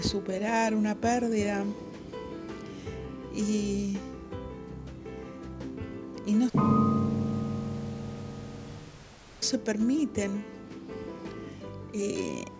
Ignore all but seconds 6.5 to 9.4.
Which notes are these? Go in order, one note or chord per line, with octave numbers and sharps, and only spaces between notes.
G#1 G2 C#3 A3 C6 D#6